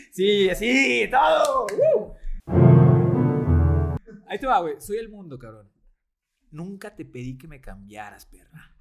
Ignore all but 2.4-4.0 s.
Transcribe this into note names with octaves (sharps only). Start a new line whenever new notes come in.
F#2 A2 C3 D#3 F3 F#3
B2 D3 B3
E2 D3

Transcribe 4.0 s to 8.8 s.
Ahí te va, güey. Soy el mundo, cabrón. Nunca te pedí que me cambiaras, perra.